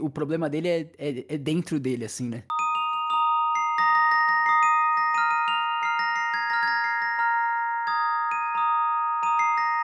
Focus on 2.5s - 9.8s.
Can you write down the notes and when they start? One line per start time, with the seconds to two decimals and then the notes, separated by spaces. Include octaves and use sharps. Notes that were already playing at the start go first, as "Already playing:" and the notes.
Already playing: A#5 D#6
2.59 D#7
2.75 F7
2.93 F7
3.10 A#5 D#6 F7
3.55 C7
3.78 A#5 D#6 A#6
3.95 A#6
4.11 A#6
4.29 A#6
4.46 A#5 C7
4.49 D#6
4.63 D#7
4.97 A#6
5.14 A#5 D#7
5.18 F6
5.31 D#7
5.48 F7
5.82 A#5 F6 C7
5.99 A#6
6.16 C7
6.34 G#6
6.50 A#5 F6 A#6
6.63 G#6
6.68 A#6
6.84 C7
7.02 A#6
7.19 A#5 F6
7.87 A#5 D#6 G#6
8.31 D#7
8.55 A#5 D#6
9.23 A#5 D#7
9.26 D#6
9.39 C7
9.58 A#6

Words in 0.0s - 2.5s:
o problema dele é, é, é dentro dele, assim, né?